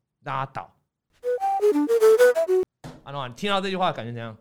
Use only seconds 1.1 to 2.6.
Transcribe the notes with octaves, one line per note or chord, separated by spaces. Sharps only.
B4
G5
G#4
D4
A#4
A4
B4
E5
F#4